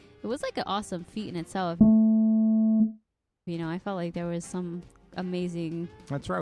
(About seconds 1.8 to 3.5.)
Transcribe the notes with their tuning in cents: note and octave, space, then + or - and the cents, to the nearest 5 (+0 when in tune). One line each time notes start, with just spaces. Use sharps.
A3 +0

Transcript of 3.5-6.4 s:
You know, I felt like there was some amazing That's right.